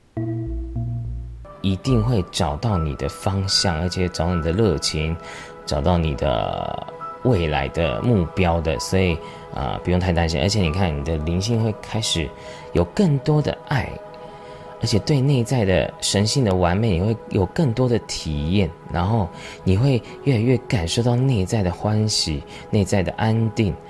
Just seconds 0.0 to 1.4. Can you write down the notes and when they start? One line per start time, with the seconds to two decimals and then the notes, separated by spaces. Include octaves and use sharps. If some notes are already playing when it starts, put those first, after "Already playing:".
0.17 A#2 E4
0.46 A#1
0.76 A#2
1.05 A#1